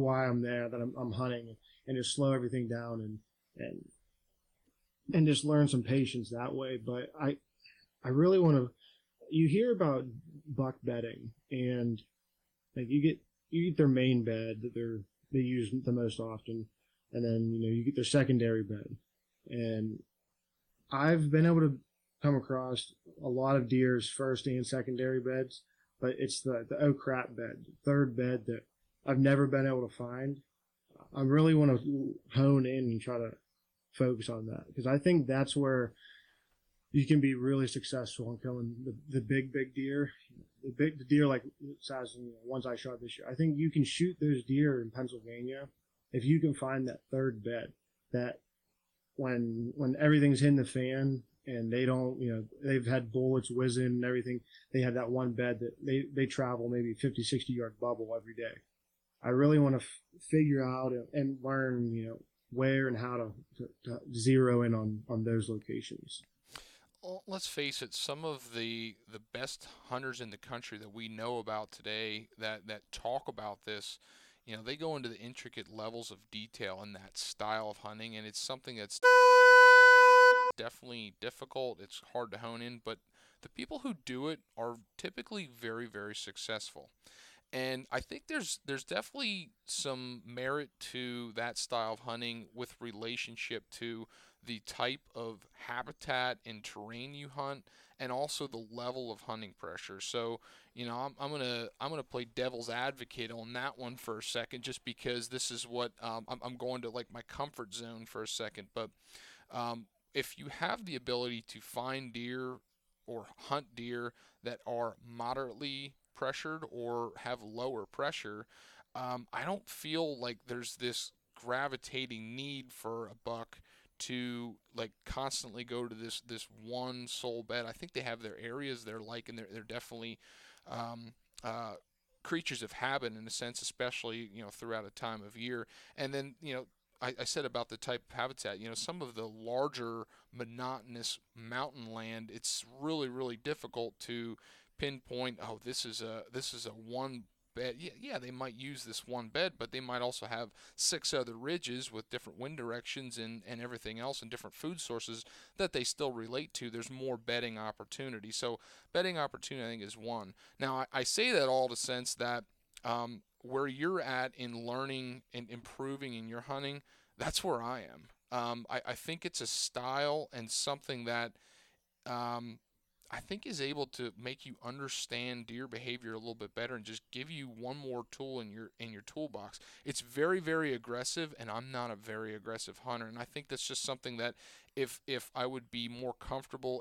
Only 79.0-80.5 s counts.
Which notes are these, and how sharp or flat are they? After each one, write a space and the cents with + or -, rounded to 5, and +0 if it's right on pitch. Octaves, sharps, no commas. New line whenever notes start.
B4 +20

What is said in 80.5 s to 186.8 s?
definitely difficult. It's hard to hone in, but the people who do it are typically very, very successful and I think there's there's definitely some merit to that style of hunting with relationship to the type of habitat and terrain you hunt, and also the level of hunting pressure. So you know I'm, I'm gonna I'm gonna play devil's advocate on that one for a second, just because this is what um, I'm, going to like my comfort zone for a second. But um, if you have the ability to find deer or hunt deer that are moderately pressured or have lower pressure, um, I don't feel like there's this gravitating need for a buck to like constantly go to this this one sole bed. I think they have their areas they're like, and they're they're definitely um, uh, creatures of habit in a sense, especially you know throughout a time of year. And then you know I, I, said about the type of habitat, you know, some of the larger monotonous mountain land, it's really, really difficult to pinpoint. Oh, this is a this is a one bed. Yeah, yeah, they might use this one bed, but they might also have six other ridges with different wind directions and, and everything else and different food sources that they still relate to. There's more bedding opportunity. So bedding opportunity, I think, is one. Now, I, I say that all to sense that um, where you're at in learning and improving in your hunting, that's where I am. Um, I, I think it's a style and something that um, I think is able to make you understand deer behavior a little bit better and just give you one more tool in your in your toolbox. It's very very aggressive and I'm not a very aggressive hunter and I think that's just something that if if I would be more comfortable